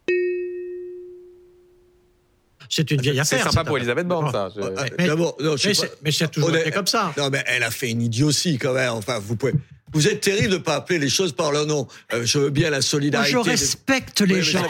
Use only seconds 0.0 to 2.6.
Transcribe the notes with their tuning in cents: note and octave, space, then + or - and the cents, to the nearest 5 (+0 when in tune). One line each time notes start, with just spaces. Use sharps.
F4 +45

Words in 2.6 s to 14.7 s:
C'est une vieille C'est affaire. sympa cette pour. Elisabeth Borne, ça. Je- mais- c'est c'est toujours été comme ça. Non, mais elle a fait une idiotie quand même. Enfin, vous pouvez. Vous êtes terrible de pas appeler les choses par leur nom. Euh, je veux bien la Moi, solidarité. je respecte les gens.